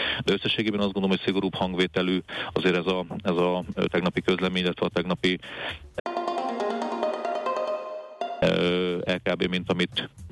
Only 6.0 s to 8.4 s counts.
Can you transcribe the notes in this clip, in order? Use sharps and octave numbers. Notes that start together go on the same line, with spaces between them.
F4
F4
F4
C4
A#3
G#3
A#3
D#4
F4
D#5
D#5
F5
D#5
C5
D#5
D#5
F5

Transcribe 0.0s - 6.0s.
de összességében azt gondolom, hogy szigorúbb hangvételű azért ez a, ez a tegnapi közlemény, illetve a tegnapi